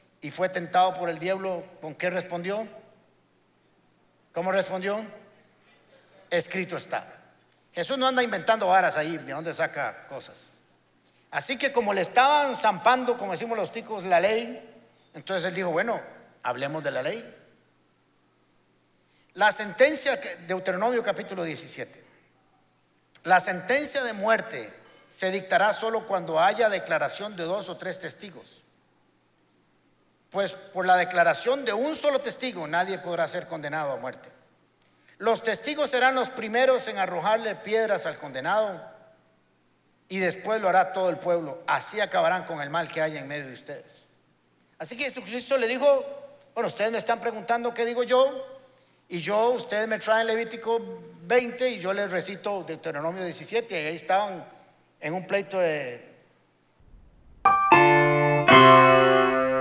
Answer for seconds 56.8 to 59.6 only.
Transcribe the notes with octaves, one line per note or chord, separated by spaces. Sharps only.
G5 D6
D3 F4 A5
C3 C4 F#4 E5 C6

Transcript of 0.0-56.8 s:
y fue tentado por el diablo? ¿Con qué respondió? ¿Cómo respondió? Escrito está. Jesús no anda inventando varas ahí, de dónde saca cosas. Así que como le estaban zampando, como decimos los ticos, la ley, entonces él dijo, bueno, hablemos de la ley. La sentencia, de Deuteronomio capítulo 17, la sentencia de muerte se dictará solo cuando haya declaración de dos o tres testigos. Pues por la declaración de un solo testigo nadie podrá ser condenado a muerte. Los testigos serán los primeros en arrojarle piedras al condenado y después lo hará todo el pueblo. Así acabarán con el mal que hay en medio de ustedes. Así que Jesucristo le dijo, bueno, ustedes me están preguntando qué digo yo y yo, ustedes me traen Levítico 20 y yo les recito Deuteronomio 17 y ahí estaban en un pleito de,